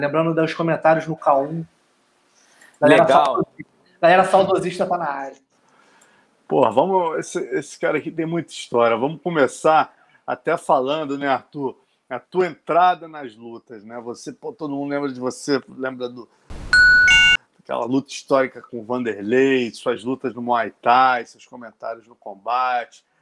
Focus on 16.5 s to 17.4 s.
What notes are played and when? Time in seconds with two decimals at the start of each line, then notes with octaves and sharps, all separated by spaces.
16.73 F#6
17.08 C#7 F7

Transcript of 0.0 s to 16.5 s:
Lembrando dos comentários no K1. Galera Legal. Saudosista, galera saudosista está na área. Pô, vamos. Esse, esse cara aqui tem muita história. Vamos começar até falando, né, Arthur? A tua entrada nas lutas, né? Você, pô, todo mundo lembra de você, lembra do,